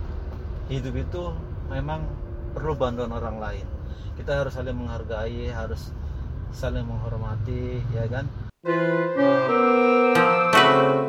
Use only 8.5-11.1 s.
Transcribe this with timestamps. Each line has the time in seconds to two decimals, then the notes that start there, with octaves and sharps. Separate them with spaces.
8.66 E3 F4 B4 C5
9.16 A2 C3 C#4 G4
9.49 B3 A#4 C5 D6 E6
10.15 F3
10.53 C#3 A3 C4 F#4 B4